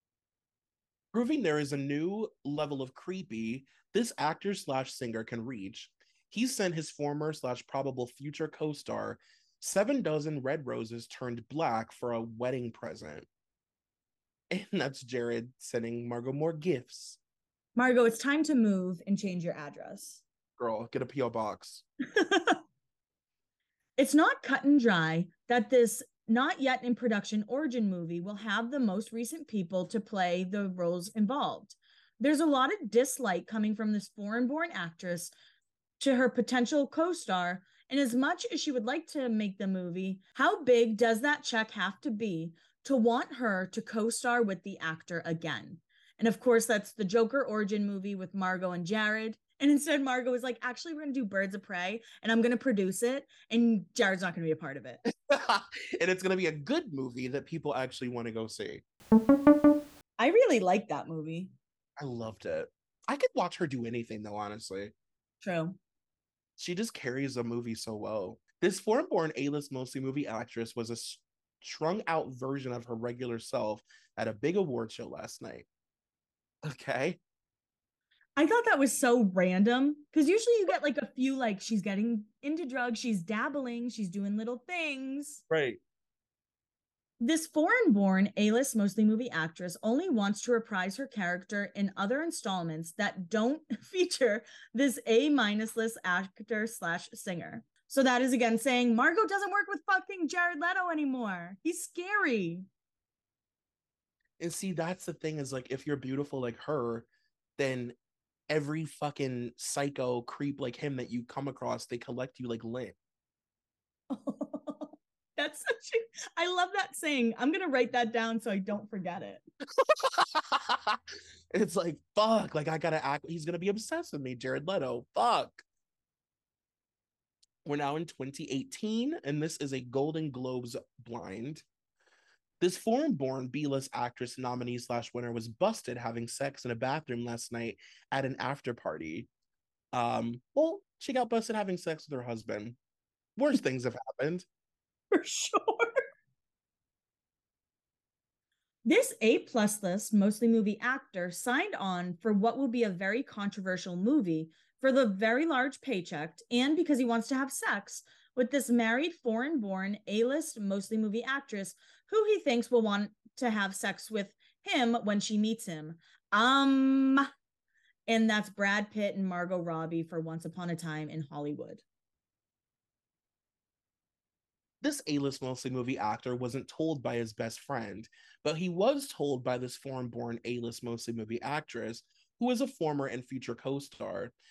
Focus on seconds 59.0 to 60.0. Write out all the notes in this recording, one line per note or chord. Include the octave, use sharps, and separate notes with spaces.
A3
C#4
D4
D4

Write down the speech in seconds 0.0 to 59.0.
proving there is a new level of creepy this actor slash singer can reach. He sent his former slash probable future co-star seven dozen red roses turned black for a wedding present. And that's Jared sending Margot more gifts Margot, it's time to move and change your address. Girl, get a P.O. box. it's not cut and dry that this not yet in production origin movie will have the most recent people to play the roles involved. There's a lot of dislike coming from this foreign born actress to her potential co star. And as much as she would like to make the movie, how big does that check have to be to want her to co star with the actor again? And of course, that's the Joker origin movie with Margot and Jared. And instead, Margot was like, actually, we're going to do Birds of Prey and I'm going to produce it. And Jared's not going to be a part of it. and it's going to be a good movie that people actually want to go see.